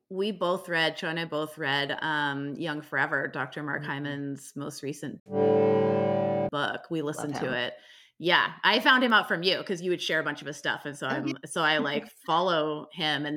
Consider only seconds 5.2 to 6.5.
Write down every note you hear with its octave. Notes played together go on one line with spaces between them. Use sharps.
A2 D3 G3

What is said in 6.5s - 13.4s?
book. We listened to it yeah, I found him out from you because you would share a bunch of his stuff, and so I'm so I like follow him, and